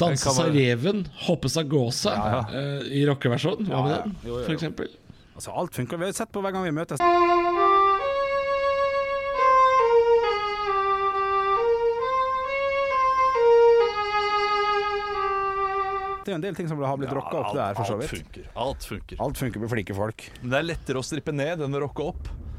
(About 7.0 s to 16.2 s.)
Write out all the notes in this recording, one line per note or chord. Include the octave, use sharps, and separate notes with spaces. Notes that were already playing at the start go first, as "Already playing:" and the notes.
Already playing: F4
G4
C#5
C5
A#4
G#4
G4
G4
A#4
C5
C#5
C5
A#4
G#4
G4